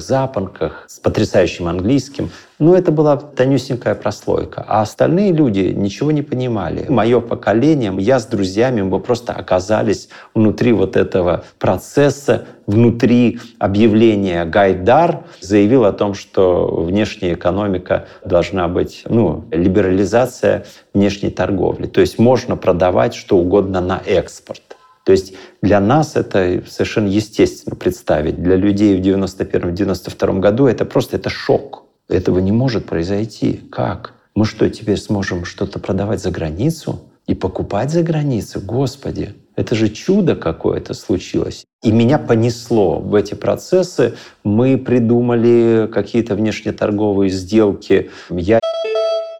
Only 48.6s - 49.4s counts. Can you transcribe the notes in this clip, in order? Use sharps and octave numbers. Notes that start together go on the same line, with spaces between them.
E5
E5
A4
E5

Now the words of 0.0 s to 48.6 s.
запонках, с потрясающим английским. Но это была тонюсенькая прослойка. А остальные люди ничего не понимали. Мое поколение, я с друзьями, мы просто оказались внутри вот этого процесса, внутри объявления Гайдар заявил о том, что внешняя экономика должна быть, ну, либерализация внешней торговли. То есть можно продавать что угодно на экспорт. То есть для нас это совершенно естественно представить. Для людей в 91-92 году это просто это шок. Этого не может произойти. Как? Мы что, теперь сможем что-то продавать за границу и покупать за границу? Господи, это же чудо какое-то случилось. И меня понесло в эти процессы. Мы придумали какие-то внешнеторговые сделки. Я